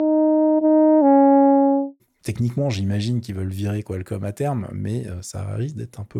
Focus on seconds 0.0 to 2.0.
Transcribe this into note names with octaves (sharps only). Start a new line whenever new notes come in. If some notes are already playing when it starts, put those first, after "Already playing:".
Already playing: D#4
D#4
C#4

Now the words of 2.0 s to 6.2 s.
Techniquement, j'imagine qu'ils veulent virer Qualcomm à terme, mais euh, ça risque d'être un peu